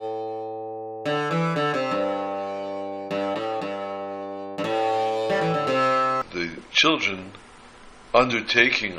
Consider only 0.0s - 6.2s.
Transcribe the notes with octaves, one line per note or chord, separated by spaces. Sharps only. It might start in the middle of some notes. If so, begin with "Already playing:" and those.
Already playing: A2
D3
E3
D3
C3
G2
G2
A2
G2
G2
A2
G3
E3
D3
C3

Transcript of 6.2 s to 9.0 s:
the children undertaking